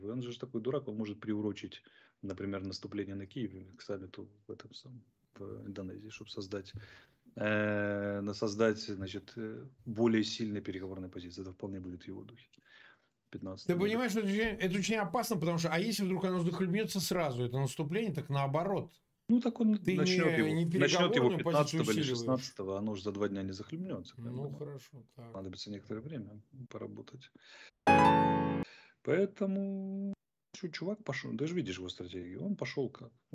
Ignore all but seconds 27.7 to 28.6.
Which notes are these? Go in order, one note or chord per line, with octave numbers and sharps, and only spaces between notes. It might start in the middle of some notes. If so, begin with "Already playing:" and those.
F#2 C#3 E3 A3 C#4 G#5
B5
A5